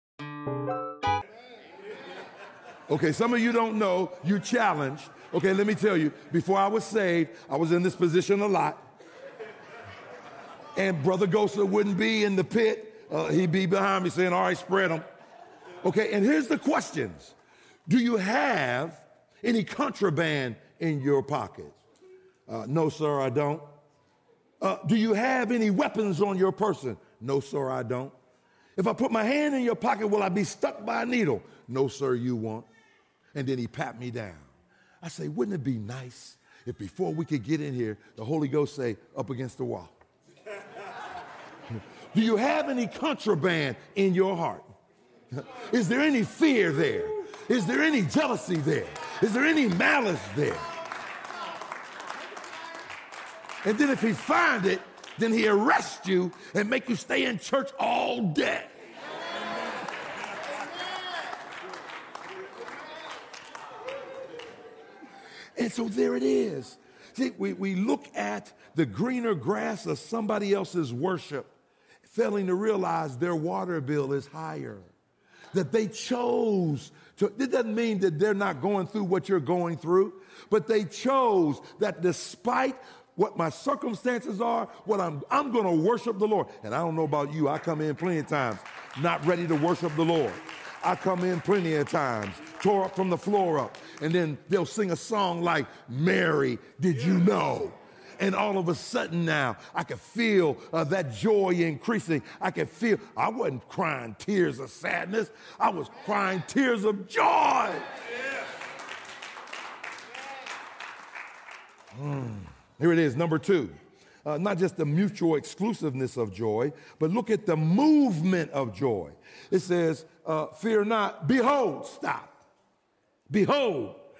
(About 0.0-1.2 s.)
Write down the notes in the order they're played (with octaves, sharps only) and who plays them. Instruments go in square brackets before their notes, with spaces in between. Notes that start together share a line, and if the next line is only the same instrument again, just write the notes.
[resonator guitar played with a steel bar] D3
[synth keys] C3 D4 G#4
C5 F#5 E6
[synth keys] G2 B5 D7 [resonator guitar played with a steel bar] G#4 B4 G#5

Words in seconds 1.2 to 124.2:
Okay, some of you don't know, you challenged. Okay, let me tell you, before I was saved, I was in this position a lot. And Brother Gosa wouldn't be in the pit. Uh, he'd be behind me saying, all right, spread them. Okay, and here's the questions. Do you have any contraband in your pockets? Uh, no, sir, I don't. Uh, do you have any weapons on your person? No, sir, I don't. If I put my hand in your pocket, will I be stuck by a needle? No, sir, you won't. And then he pat me down. I say, wouldn't it be nice if before we could get in here, the Holy Ghost say, up against the wall? Do you have any contraband in your heart? Is there any fear there? Is there any jealousy there? Is there any malice there? And then if he find it, then he arrests you and make you stay in church all day. And so there it is. See, we, we look at the greener grass of somebody else's worship, failing to realize their water bill is higher. That they chose to, it doesn't mean that they're not going through what you're going through, but they chose that despite what my circumstances are, what I'm, I'm going to worship the Lord. And I don't know about you, I come in plenty of times not ready to worship the Lord. I come in plenty of times, tore up from the floor up, and then they'll sing a song like, Mary, did you know? And all of a sudden now, I could feel uh, that joy increasing. I could feel, I wasn't crying tears of sadness. I was crying tears of joy. Mm. Here it is, number two. Uh, not just the mutual exclusiveness of joy, but look at the movement of joy. It says, uh, Fear not, behold, stop. Behold,